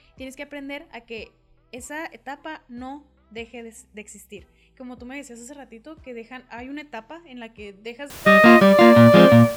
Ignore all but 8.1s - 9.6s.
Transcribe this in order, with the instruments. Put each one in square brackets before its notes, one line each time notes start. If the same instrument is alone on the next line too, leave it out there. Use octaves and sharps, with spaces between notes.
[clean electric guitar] G3 [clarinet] D#5
[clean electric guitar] A#3 F4
[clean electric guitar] G3 [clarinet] D5
[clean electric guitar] A#3 F4
A#2
F3 G#3 C4
A#2